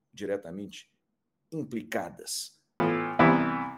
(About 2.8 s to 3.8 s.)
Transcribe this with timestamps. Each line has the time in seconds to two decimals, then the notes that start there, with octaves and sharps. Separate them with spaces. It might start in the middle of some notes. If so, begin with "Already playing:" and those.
Already playing: A2 E3 B3 F4
3.19 C2 C3 E3 B3 E4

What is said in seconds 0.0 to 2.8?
diretamente implicadas